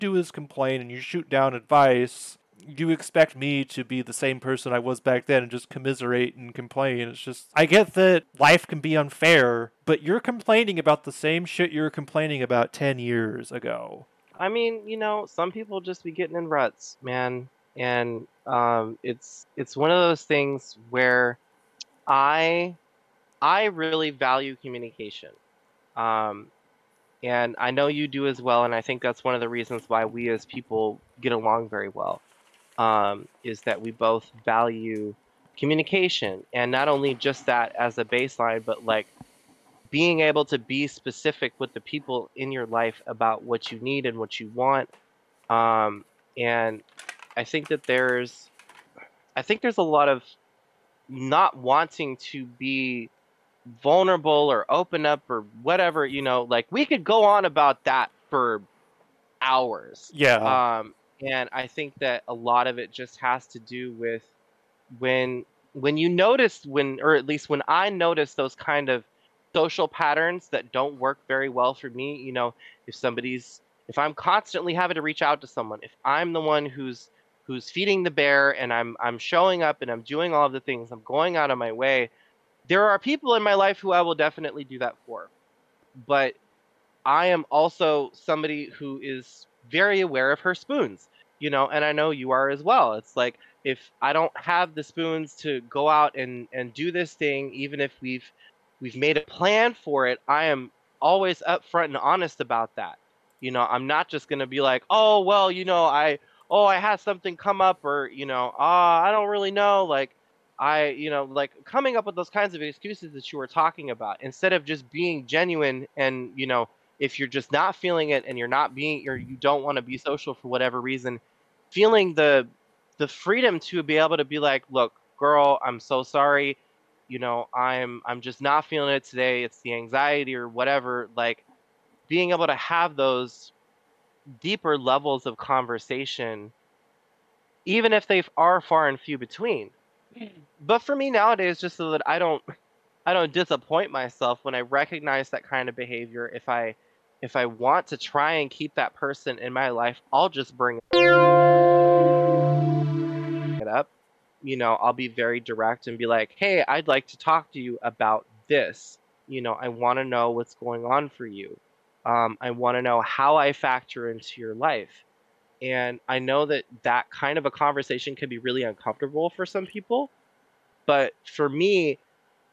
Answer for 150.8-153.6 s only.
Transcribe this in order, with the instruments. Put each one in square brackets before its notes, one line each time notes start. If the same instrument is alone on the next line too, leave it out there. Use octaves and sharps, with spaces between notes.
[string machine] D3 E4 [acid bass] F4 [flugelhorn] C5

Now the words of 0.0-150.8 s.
do is complain and you shoot down advice you expect me to be the same person I was back then and just commiserate and complain. It's just, I get that life can be unfair, but you're complaining about the same shit you were complaining about 10 years ago. I mean, you know, some people just be getting in ruts, man, and um, it's it's one of those things where I I really value communication, um, and I know you do as well, and I think that's one of the reasons why we as people get along very well, um, is that we both value communication, and not only just that as a baseline, but like being able to be specific with the people in your life about what you need and what you want. Um, and I think that there's, I think there's a lot of not wanting to be vulnerable or open up or whatever, you know, like we could go on about that for hours. Yeah. Um, and I think that a lot of it just has to do with when when you notice when or at least when I notice those kind of social patterns that don't work very well for me, you know, if somebody's if I'm constantly having to reach out to someone, if I'm the one who's who's feeding the bear and I'm I'm showing up and I'm doing all of the things, I'm going out of my way, there are people in my life who I will definitely do that for. But I am also somebody who is very aware of her spoons, you know, and I know you are as well. It's like if I don't have the spoons to go out and and do this thing, even if we've we've made a plan for it, I am always upfront and honest about that. You know, I'm not just gonna be like, oh well, you know, I oh I had something come up, or you know, ah, I don't really know, like. I, you know, like coming up with those kinds of excuses that you were talking about, instead of just being genuine and, you know, if you're just not feeling it and you're not being or you don't want to be social for whatever reason feeling the the freedom to be able to be like look girl i'm so sorry. You know i'm i'm just not feeling it today. It's the anxiety or whatever. Like being able to have those deeper levels of conversation even if they are far and few between. Mm. But for me nowadays just so that i don't i don't disappoint myself when i recognize that kind of behavior if i if I want to try and keep that person in my life, I'll just bring